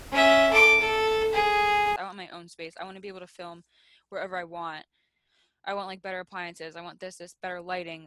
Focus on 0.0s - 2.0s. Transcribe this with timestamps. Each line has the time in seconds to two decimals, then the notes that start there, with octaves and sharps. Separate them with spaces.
0.12 C#4 E5
0.51 A4 D6
0.80 A4
1.33 G#4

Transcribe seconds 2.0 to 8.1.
I want my own space. I want to be able to film wherever I want. I want like better appliances. I want this, this, better lighting.